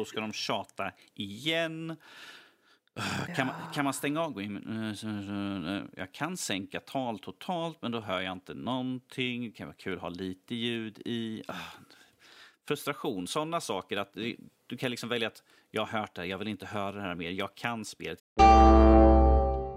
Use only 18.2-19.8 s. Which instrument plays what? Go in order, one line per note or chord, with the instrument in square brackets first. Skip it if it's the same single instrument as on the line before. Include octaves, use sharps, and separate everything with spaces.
[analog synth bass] C2 [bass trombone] A2 [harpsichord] G4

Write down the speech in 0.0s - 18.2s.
ska de tjata igen. Uh, Kan, man, kan man stänga av? Eh, eh, Jag kan sänka tal totalt, men då hör jag inte någonting. Det kan vara kul att ha lite ljud i. Frustration, sådana saker. att Du kan liksom välja att jag har hört det här, jag vill inte höra det här mer. Jag kan spelet.